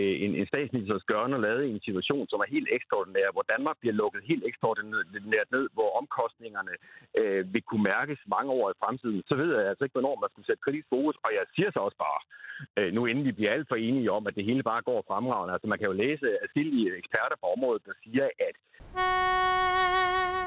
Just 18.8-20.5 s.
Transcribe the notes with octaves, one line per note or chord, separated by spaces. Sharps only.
F#4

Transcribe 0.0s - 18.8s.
en, en statsministers gørne og lade i en situation, som er helt ekstraordinær, hvor Danmark bliver lukket helt ekstraordinært ned, hvor omkostningerne øh, vil kunne mærkes mange år i fremtiden, så ved jeg altså ikke, hvornår man skal sætte kritisk fokus. Og jeg siger så også bare, øh, nu inden vi bliver alt for enige om, at det hele bare går fremragende, Altså man kan jo læse adskillige eksperter på området, der siger, at